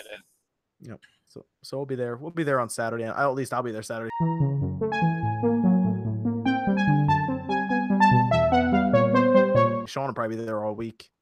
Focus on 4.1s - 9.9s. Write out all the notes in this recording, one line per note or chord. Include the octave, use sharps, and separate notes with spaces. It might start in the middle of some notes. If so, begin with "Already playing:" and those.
Already playing: A#5
E3
C#3
F#2
A3
G#5
E3
A2
A#3
F#3
A2
A2
A#3
C4 G5
G3
G#5
D3
F#2 A5
C4
G3 G#5
B3 G#5
G3
A5
B2
E2 E5
B3 F#5
G3 F5
A#2 C#5
B3 C5
G3 C5
A#2 C#5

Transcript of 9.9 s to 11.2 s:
Sean will probably be there all week.